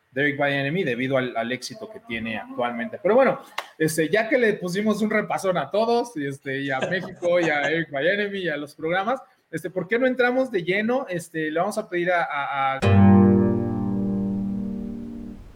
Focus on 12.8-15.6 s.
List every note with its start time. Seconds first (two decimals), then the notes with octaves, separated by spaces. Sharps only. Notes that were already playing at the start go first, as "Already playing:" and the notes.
12.82 G2 A#2 G3